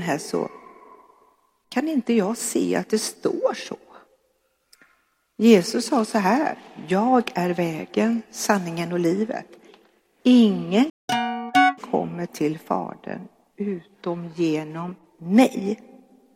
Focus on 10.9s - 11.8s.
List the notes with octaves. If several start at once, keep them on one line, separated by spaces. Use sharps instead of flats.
A#3 F#5
C#4 F#5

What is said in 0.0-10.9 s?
här så kan inte jag se att det står så. Jesus sa så här, jag är vägen, sanningen och livet. Ingen